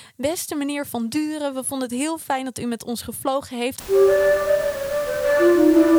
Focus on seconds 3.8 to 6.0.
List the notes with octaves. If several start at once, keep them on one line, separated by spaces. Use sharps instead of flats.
G4
C#5
D5
D#5
D5
C#5
D5
C5
D5
F4
D#4
E4 D5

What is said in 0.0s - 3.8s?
beste meneer Van Duren, we vonden het heel fijn dat u met ons gevlogen heeft...